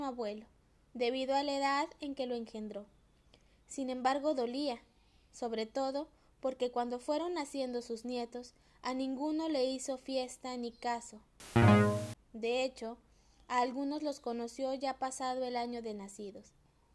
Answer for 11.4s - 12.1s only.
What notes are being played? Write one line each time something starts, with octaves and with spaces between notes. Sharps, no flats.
A#2
G#2
G#3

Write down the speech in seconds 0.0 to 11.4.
abuelo, debido a la edad en que lo engendró. Sin embargo, dolía, sobre todo porque cuando fueron naciendo sus nietos, a ninguno le hizo fiesta ni caso.